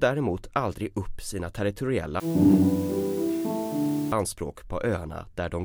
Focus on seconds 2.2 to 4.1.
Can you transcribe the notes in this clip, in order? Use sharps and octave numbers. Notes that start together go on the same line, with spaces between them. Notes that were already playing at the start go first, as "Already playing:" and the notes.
Already playing: E3
F#2 D4
G2
F#2
B3
G3
E4
A3
D3